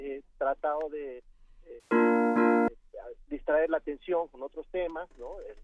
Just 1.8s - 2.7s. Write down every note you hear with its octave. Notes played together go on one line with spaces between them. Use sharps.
A#3 D4 F4 A#4
A#3 D4 F4 A#4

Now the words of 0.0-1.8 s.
tratado de